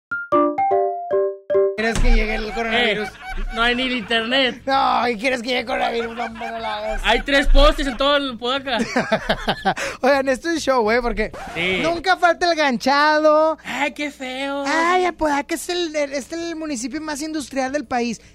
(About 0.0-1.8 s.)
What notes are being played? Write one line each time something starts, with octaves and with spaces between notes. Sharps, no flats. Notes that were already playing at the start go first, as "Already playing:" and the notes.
F6
D4 F4 D5 D6
G5
G4 D5 F5
G4 D5
G4 D5